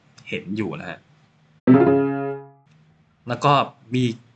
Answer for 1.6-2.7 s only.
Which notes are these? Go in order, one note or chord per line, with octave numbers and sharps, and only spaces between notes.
C3
C#3
F4
C#3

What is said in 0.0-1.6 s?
เห็นอยู่นะฮะ